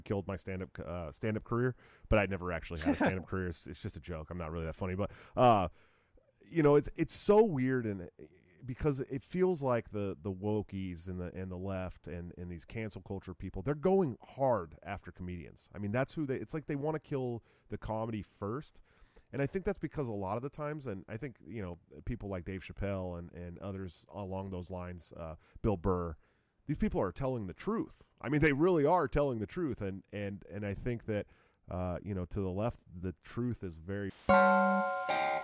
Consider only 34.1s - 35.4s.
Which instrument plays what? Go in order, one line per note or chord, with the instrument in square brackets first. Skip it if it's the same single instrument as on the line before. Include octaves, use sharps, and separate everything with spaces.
[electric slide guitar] G3 A5 [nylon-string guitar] C#5 [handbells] F#5 C6 F6
[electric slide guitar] C#5 D#5 G5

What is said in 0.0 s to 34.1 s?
killed my stand up uh, stand up career, but I never actually had a stand up career. It's, it's, just a joke. I'm not really that funny, but uh, you know it's it's so weird and because it feels like the the wokies and the and the left and and these cancel culture people they're going hard after comedians. I mean that's who they. It's like they want to kill the comedy first and I think that's because a lot of the times, and I think you know people like Dave Chappelle and and others along those lines, uh, Bill Burr, these people are telling the truth. I mean, they really are telling the truth, and and and I think that. Uh, you know, to the left, the truth is very,